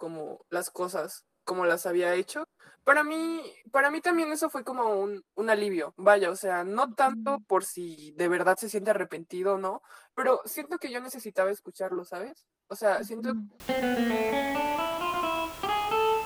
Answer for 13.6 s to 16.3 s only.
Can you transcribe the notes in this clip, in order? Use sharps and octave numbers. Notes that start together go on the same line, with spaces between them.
C4
B3
A#3
A3
C#4
D4
E4
F4
F4
E4
G4
G#4
A4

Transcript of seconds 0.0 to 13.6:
Como las cosas como las había hecho. Para mí, para mí también eso fue como un, un alivio, vaya, o sea, no tanto por si de verdad se siente arrepentido o no, pero siento que yo necesitaba escucharlo, ¿sabes? O sea, siento,